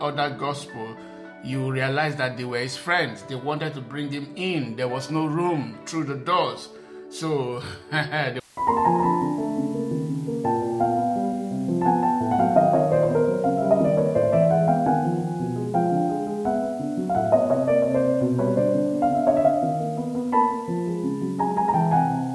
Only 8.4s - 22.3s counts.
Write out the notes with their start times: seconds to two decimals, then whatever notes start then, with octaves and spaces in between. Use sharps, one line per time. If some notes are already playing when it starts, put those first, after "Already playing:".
8.57 B5
8.67 A#3 A#5 C6
8.77 A5
8.85 F3 G#5 A#5
8.99 A#5
9.03 D3 A5 B5
9.21 D3
9.38 A3
9.57 C#3
9.74 A#3
9.91 D#3
10.09 C#3
10.27 A#3
10.44 A#2 G5 A5
10.62 A#2
10.79 B3 F5 G5
10.97 B3
11.16 G3
11.32 G3
11.51 C3
11.68 F3
11.81 A5
11.85 B3 F#5 G#5
12.03 B3 G5 A5
12.20 A2
12.31 F#5
12.38 F#3 F5 G5
12.56 D#3 D#5 F5
12.73 D#3 C#5 D#5
12.91 A#2 C5 D5
13.03 B4 C#5
13.09 B3
13.15 A#4 C5
13.27 F#3
13.44 C#3 F5
13.57 G3 E5
13.71 D#5
13.80 D#3 D5
13.97 A#3 B4 C#5
14.15 A2 C5 D5
14.32 E3 D5 E5
14.50 G#3 E5 F#5
14.67 B3 F5 G5
14.86 D#3 F#5 G#5
15.04 F3
15.21 F3
15.39 B2
15.56 G#3
15.74 F3 F5 G5
15.91 D3
16.09 G#3
16.27 G#3
16.45 B3 E5 F#5
16.62 B3
16.79 D3
16.97 F#3
17.09 F5
17.15 A2 E5 F#5
17.32 B3 C#5 D#5
17.50 C3 C#5 D#5
17.68 A#3 D5
17.82 C3 C#5
17.94 C5 D5
18.03 C3
18.21 B2
18.38 G3 B4 C#5
18.56 D3 C5 D5
18.74 D3
18.92 B3
19.02 F5
19.10 D3 E5
19.27 D3 C#5 D#5
19.37 E5
19.44 D3 D#5 F5
19.62 D#3
19.79 A#3
19.97 B3
20.15 B3
20.32 A#3 A5 B5
20.50 A#3
20.68 F3
20.87 G#3
21.03 C#3
21.21 F#3
21.38 G#3 G#5 A#5
21.56 G#3 G#5 A#5
21.68 A#5
21.74 E3 G5 A5
21.91 C3 F#5 G#5
22.09 C3